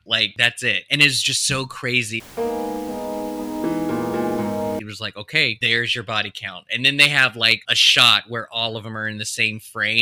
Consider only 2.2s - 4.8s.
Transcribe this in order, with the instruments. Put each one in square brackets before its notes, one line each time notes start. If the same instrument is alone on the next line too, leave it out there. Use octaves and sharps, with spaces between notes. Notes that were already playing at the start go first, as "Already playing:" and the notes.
[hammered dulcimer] G#3 B3 D#4 G#4 [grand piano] A#3
[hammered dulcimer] G#3 B3 D#4 G#4
G#3 B3 D#4 G#4
[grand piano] E3
[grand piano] A#2 [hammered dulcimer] G#3 B3 D#4 G#4
[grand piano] A#2
[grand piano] G#2 [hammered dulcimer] D#3 G#3 D#4